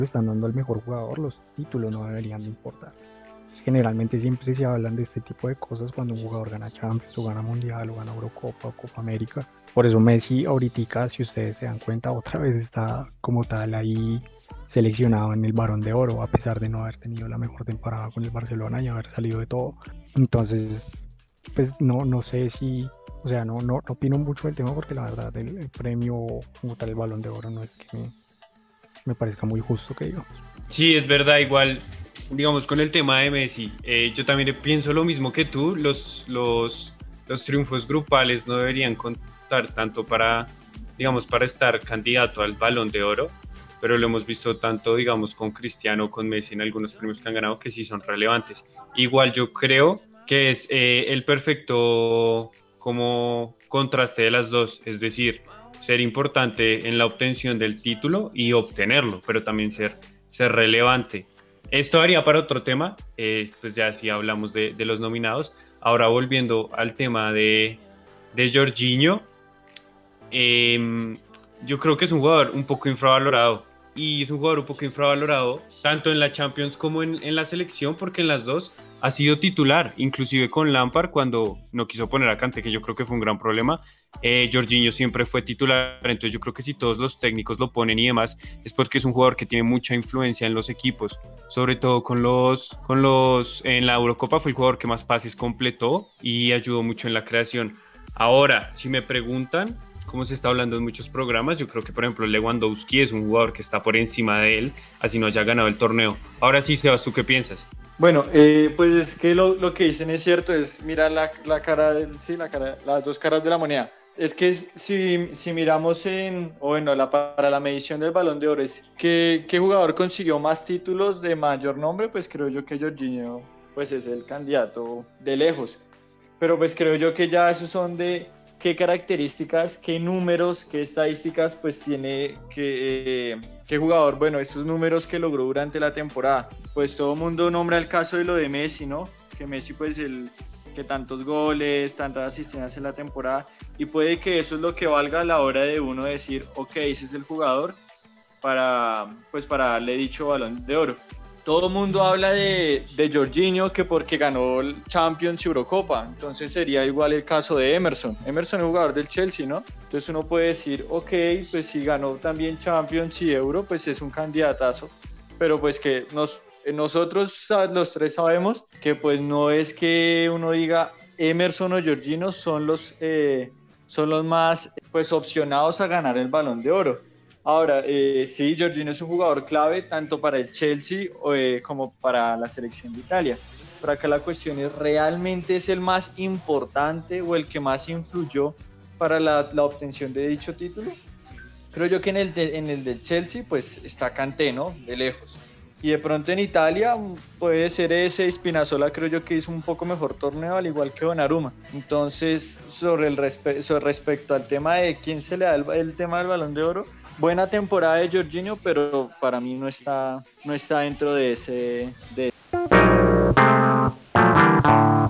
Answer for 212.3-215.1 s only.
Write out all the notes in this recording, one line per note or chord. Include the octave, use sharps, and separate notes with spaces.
F4
A#1 F#3 G3 D#4 A#4 G#5
C3 G#3 A3 C4
A#2 F3 F#3 A3
D3 E3 G3 A#3 D4
A2 D3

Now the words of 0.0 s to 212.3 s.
están dando al mejor jugador, los títulos no deberían de importar generalmente siempre se hablan de este tipo de cosas cuando un jugador gana Champions o gana Mundial o gana Eurocopa o Copa América. Por eso Messi ahorita, si ustedes se dan cuenta, otra vez está como tal ahí seleccionado en el Barón de Oro, a pesar de no haber tenido la mejor temporada con el Barcelona y haber salido de todo. Entonces, pues no, no sé si, o sea, no, no, opino mucho del tema porque la verdad el, premio como tal el Balón de Oro no es que me, me parezca muy justo que digamos. Sí, es verdad, igual digamos, con el tema de Messi, eh, yo también pienso lo mismo que tú, los, los, los triunfos grupales no deberían contar tanto para, digamos, para estar candidato al balón de oro, pero lo hemos visto tanto, digamos, con Cristiano, con Messi en algunos premios que han ganado que sí son relevantes. Igual yo creo que es eh, el perfecto como contraste de las dos, es decir, ser importante en la obtención del título y obtenerlo, pero también ser, ser relevante. Esto haría para otro tema, eh, pues ya si hablamos de, los nominados. Ahora volviendo al tema de, de Jorginho, em, yo creo que es un jugador un poco infravalorado y es un jugador un poco infravalorado tanto en la Champions como en, en la selección porque en las dos ha sido titular, inclusive con Lampard cuando no quiso poner a Cante, que yo creo que fue un gran problema. Eh, Jorginho siempre fue titular, entonces yo creo que si todos los técnicos lo ponen y demás, es porque es un jugador que tiene mucha influencia en los equipos, sobre todo con los, con los, en la Eurocopa fue el jugador que más pases completó y ayudó mucho en la creación. Ahora, si me preguntan, como se está hablando en muchos programas, yo creo que por ejemplo Lewandowski es un jugador que está por encima de él, así no haya ganado el torneo. Ahora sí, Sebas, ¿tú qué piensas? Bueno, eh, pues es que lo, que dicen es cierto, es mira la, la cara, sí, la cara, las dos caras de la moneda. Es que si, si miramos en, o bueno, la, para la medición del balón de oro, es que, ¿qué jugador consiguió más títulos de mayor nombre? Pues creo yo que Jorginho pues es el candidato de lejos. Pero pues creo yo que ya esos son de, qué características, qué números, qué estadísticas pues tiene que, eh, qué jugador, bueno, esos números que logró durante la temporada. Pues todo mundo nombra el caso de lo de Messi, ¿no? Que Messi pues el que tantos goles, tantas asistencias en la temporada y puede que eso es lo que valga a la hora de uno decir, ok, ese es el jugador para pues para darle dicho balón de oro todo el mundo habla de, de Jorginho que porque ganó el Champions y Eurocopa, entonces sería igual el caso de Emerson. Emerson es jugador del Chelsea, ¿no? Entonces uno puede decir, ok, pues si ganó también Champions y Euro, pues es un candidatazo, pero pues que nos, nosotros los tres sabemos que pues no es que uno diga Emerson o Jorginho son los, eh, son los más pues opcionados a ganar el balón de oro Ahora, eh, sí, Jorginho es un jugador clave tanto para el Chelsea eh, como para la selección de Italia. Pero acá la cuestión es, ¿realmente es el más importante o el que más influyó para la, obtención de dicho título? Creo yo que en el, en el del Chelsea pues está Kanté, ¿no? De lejos. Y de pronto en Italia puede ser ese Spinazzola, creo yo que hizo un poco mejor torneo, al igual que Donnarumma. Entonces, sobre el respecto al tema de quién se le da el, tema del balón de oro, buena temporada de Jorginho, pero para mí no está, no está dentro de ese, de